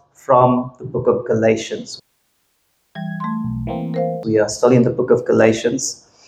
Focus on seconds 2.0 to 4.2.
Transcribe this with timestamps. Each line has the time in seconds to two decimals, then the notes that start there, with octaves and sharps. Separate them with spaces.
2.95 E3 G3 G#6
3.20 A3 C6
3.44 B1
3.67 E3 A#3 C4
3.94 A#4 C5 F5